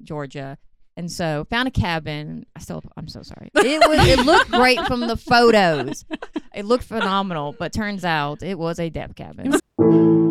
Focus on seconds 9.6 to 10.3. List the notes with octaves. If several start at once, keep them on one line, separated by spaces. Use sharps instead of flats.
A2 E3 A3 E4